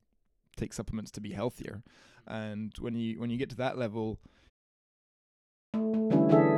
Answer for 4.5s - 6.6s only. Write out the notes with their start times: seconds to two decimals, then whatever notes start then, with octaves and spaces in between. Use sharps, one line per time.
5.74 A3
5.94 A3
6.10 D3 E3 G3 C#4 E4
6.29 D3 E3 D4 G#4 A4 E5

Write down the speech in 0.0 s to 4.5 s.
take supplements to be healthier. And when you when you get to that level,